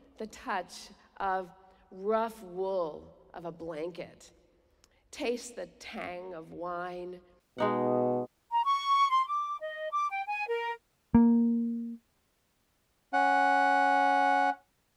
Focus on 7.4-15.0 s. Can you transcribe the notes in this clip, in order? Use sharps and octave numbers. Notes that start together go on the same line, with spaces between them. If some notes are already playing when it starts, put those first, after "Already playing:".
B2 G#3 D#4 F#5
A#5
C#6
C6
D6
D#5
D6
G5
G#5
A#4
A#3
C#4 F#5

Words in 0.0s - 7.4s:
the touch of rough wool of a blanket, taste the tang of wine,